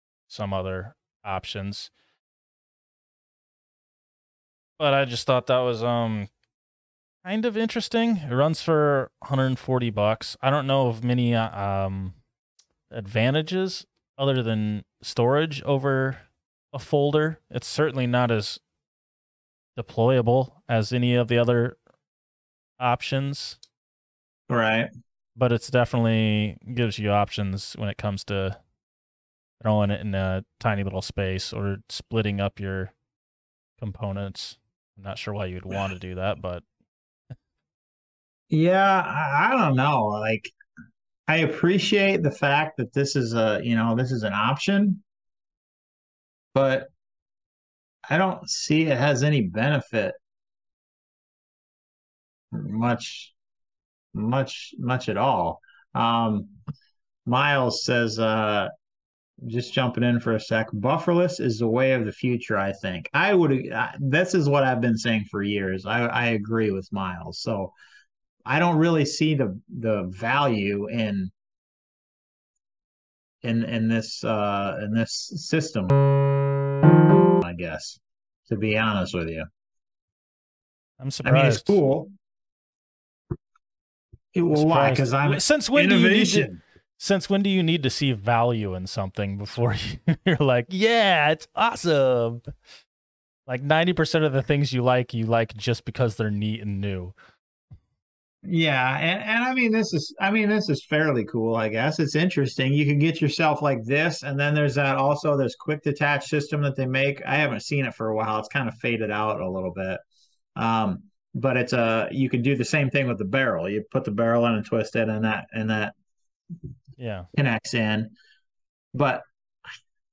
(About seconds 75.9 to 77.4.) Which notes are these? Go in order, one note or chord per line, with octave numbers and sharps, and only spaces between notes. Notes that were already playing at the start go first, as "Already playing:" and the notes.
Already playing: C#3
D#3 F3
F3 G3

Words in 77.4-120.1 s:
I guess to be honest with you. I'm surprised. I mean, it's surprised. cool. well, why? Because I'm since when innovation. do you need to, since when do you need to see value in something before you're like, yeah, it's awesome? Like ninety percent of the things you like, you like just because they're neat and new. Yeah, and, and I mean this is I mean this is fairly cool, I guess. It's interesting. You can get yourself like this, and then there's that also there's quick detach system that they make. I haven't seen it for a while. It's kind of faded out a little bit. Um, but it's a you can do the same thing with the barrel. You put the barrel in and twist it and that and that yeah connects in. But